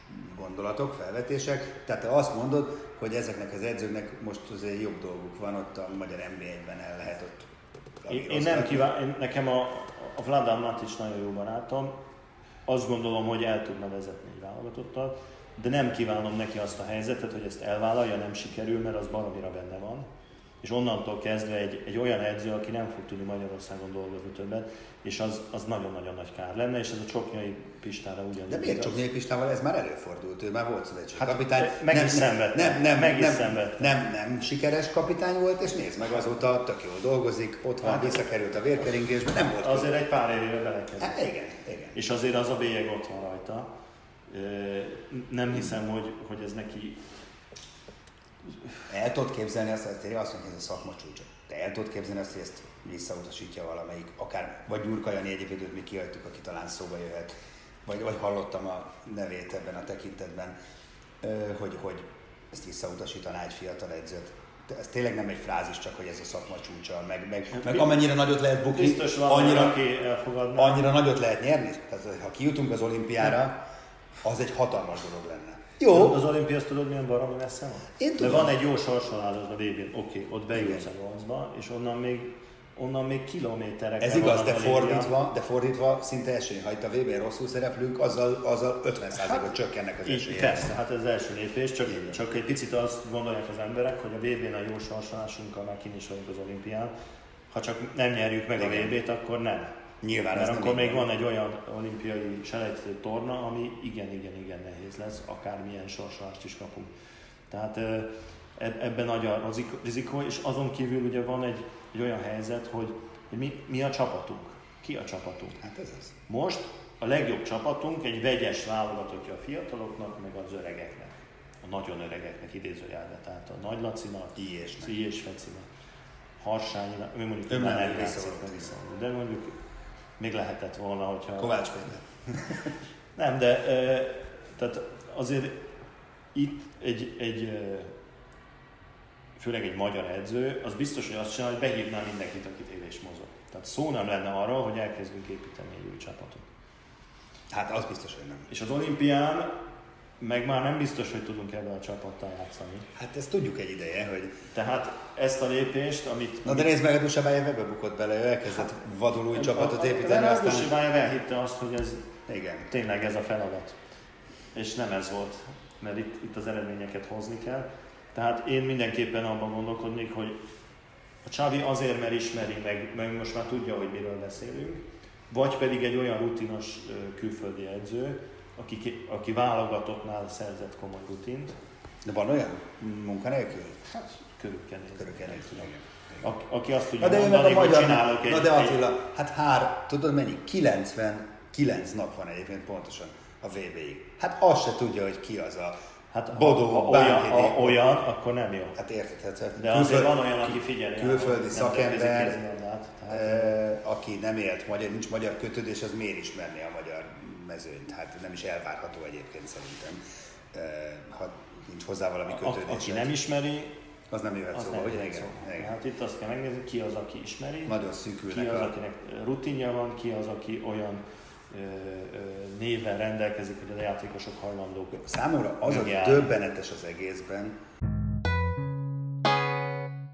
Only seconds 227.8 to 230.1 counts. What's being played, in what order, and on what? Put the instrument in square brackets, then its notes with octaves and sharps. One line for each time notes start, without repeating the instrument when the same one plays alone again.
[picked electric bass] B1 G#2 D#3
[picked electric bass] F2 [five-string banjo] B4
[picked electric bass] C#3
[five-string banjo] B3 C#4 G#4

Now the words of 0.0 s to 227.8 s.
gondolatok, felvetések. Tehát te azt mondod, hogy ezeknek az edzőknek most azért jobb dolguk van ott a magyar NBA-ben el lehet ott Én, én nem kíván, én, nekem a, a Vladan Matic nagyon jó barátom, azt gondolom, hogy el tudna vezetni egy válogatottat, de nem kívánom neki azt a helyzetet, hogy ezt elvállalja, nem sikerül, mert az baromira benne van. És onnantól kezdve egy, egy olyan edző, aki nem fog tudni Magyarországon dolgozni többet, és az, az nagyon-nagyon nagy kár lenne, és ez a Csoknyai Pistára ugyanúgy. De miért. Csoknyai Pistával ez már előfordult? Ő már volt szövetségi Hát, kapitány. meg is nem, szenvedte. Nem, nem, Meg is nem, nem, nem, sikeres kapitány volt, és nézd meg, azóta tök jól dolgozik, ott van, visszakerült a vérkeringésbe, nem volt. Hát, Azért egy pár évébe belekezdett. Hát igen, igen. És azért az a bélyeg ott van rajta. Nem hiszem, hogy, hogy ez neki... El tudod képzelni azt, hogy azt mondja, hogy ez a szakma csúcsa. Te el tudod képzelni azt, hogy ezt visszautasítja valamelyik, akár, vagy Gyurka Jani egyébként őt mi kihagytuk, aki talán szóba jöhet, vagy, vagy hallottam a nevét ebben a tekintetben, hogy, hogy ezt visszautasítaná egy fiatal edzőt. Ez tényleg nem egy frázis, csak hogy ez a szakma csúcsa, meg, meg, meg amennyire nagyot lehet bukni, Biztos van annyira, aki elfogadná. annyira nagyot lehet nyerni. Tehát, ha kijutunk az olimpiára, az egy hatalmas dolog lenne. Jó, Az olimpia, azt tudod, milyen baromi messze van? Én De tudom. van egy jó sorsolálás a vb oké, ott bejutsz a bronzba, és onnan még, onnan még kilométerek. Ez igaz, de fordítva, de fordítva szinte esély. Ha itt a VB rosszul szereplünk, azzal, azzal 50%-ot csökkennek az esélyek. persze, hát ez az első lépés, csak, Igen. csak egy picit azt gondolják az emberek, hogy a VB-n a jó sorsolásunkkal már kin is vagyunk az olimpián. Ha csak nem nyerjük meg Igen. a VB-t, akkor nem. Nyilván Mert nem akkor még van. egy olyan olimpiai selejtező torna, ami igen, igen, igen nehéz lesz, akármilyen sorsolást is kapunk. Tehát ebben nagy a rizik- rizikó, és azon kívül ugye van egy, egy olyan helyzet, hogy, hogy mi, mi a csapatunk, ki a csapatunk. Hát ez az. Most a legjobb csapatunk egy vegyes válogatottja a fiataloknak, meg az öregeknek. A nagyon öregeknek idézőjelve. Tehát a Nagy Lacinak, Ilyesnek. Ilyes Fecinek, Harsányinak, ő mondjuk Ő nem még játszik, de mondjuk még lehetett volna, hogyha... Kovács Péter. Nem, de tehát azért itt egy, egy főleg egy magyar edző, az biztos, hogy azt csinál, hogy behívná mindenkit, akit él és mozog. Tehát szó nem lenne arról, hogy elkezdünk építeni egy új csapatot. Hát az biztos, hogy nem. És az olimpián meg már nem biztos, hogy tudunk ebben a csapattal játszani. Hát ezt tudjuk egy ideje, hogy... Tehát ezt a lépést, amit... Na de nézd meg, a Dusabály ebbe bukott bele, ő elkezdett vadul új csapatot építeni, De aztán... aztán... Aztán... elhitte azt, hogy ez Igen. tényleg ez a feladat. És nem ez volt, mert itt, itt az eredményeket hozni kell. Tehát én mindenképpen abban gondolkodnék, hogy a Csavi azért, mert ismeri, meg, meg most már tudja, hogy miről beszélünk, vagy pedig egy olyan rutinos külföldi edző, aki, ki- aki válogatottnál szerzett komoly rutint, De van olyan munkanélkül? hát körül kell nézni. Körülbelül nélkül, igen. Aki, aki azt tudja Na de mondani, a hogy csinálok egy... Na de egy, Attila, hát hár, tudod mennyi? 99 nap van egyébként pontosan a VB-ig. Hát azt se tudja, hogy ki az a Hát Bodó, ha, ha olyan, ha olyan, akkor nem jó. Hát érted, hát De azért van olyan, aki figyeli. külföldi szakember, kézilabdát, tehát- eh, aki nem élt magyar, nincs magyar kötődés, az miért ismerné a magyar mezőnyt? Hát nem is elvárható egyébként szerintem, ha nincs hozzá valami kötődés. aki nem ismeri, az nem jöhet az szóba, hogy igen, szóba. igen. Hát itt azt kell megnézni, ki az, aki ismeri, Nagyon szűkülnek ki az, akinek rutinja van, ki az, aki olyan ö, ö, névvel rendelkezik, hogy a játékosok hajlandók. Számomra az a döbbenetes az egészben,